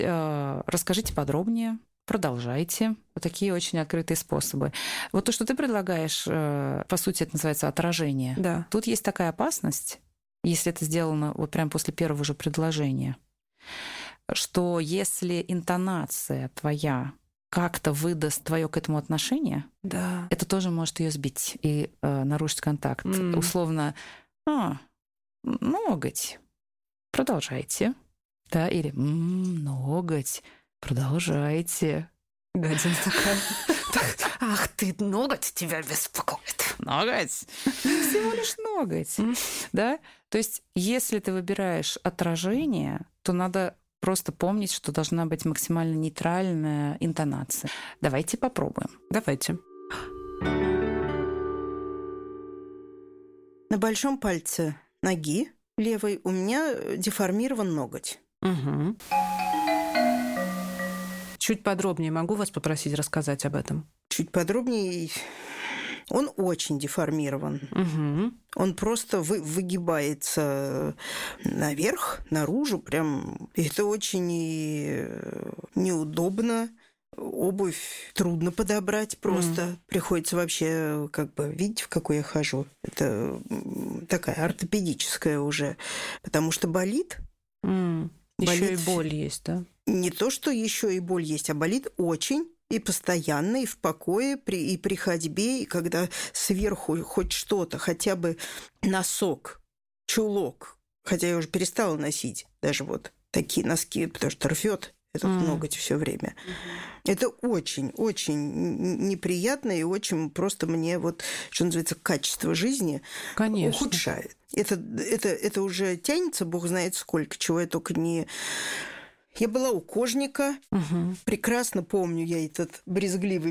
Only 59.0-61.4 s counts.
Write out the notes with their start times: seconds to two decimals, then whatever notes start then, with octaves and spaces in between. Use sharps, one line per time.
59.11 F#3 F#5 G#5
59.39 F#5 G#5
59.53 D#4
59.67 E5 F#5
59.95 B3 D#5 F5
60.37 F#3
60.79 F#3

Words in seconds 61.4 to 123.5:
Чуть подробнее могу вас попросить рассказать об этом? Чуть подробнее. Он очень деформирован. Угу. Он просто вы, выгибается наверх, наружу, прям. Это очень неудобно. Обувь трудно подобрать просто. Mm. Приходится вообще, как бы, видите, в какой я хожу. Это такая ортопедическая уже. Потому что болит. Mm. Болит. Еще и боль есть, да? Не то, что еще и боль есть, а болит очень и постоянно, и в покое, при, и при ходьбе, и когда сверху хоть что-то, хотя бы носок, чулок, хотя я уже перестала носить даже вот такие носки, потому что рвет этот mm. ноготь все время. Mm-hmm. Это очень-очень неприятно и очень просто мне вот, что называется, качество жизни Конечно. ухудшает. Это, это, это уже тянется, бог знает сколько, чего я только не... Я была у кожника, угу. прекрасно помню я этот брезгливый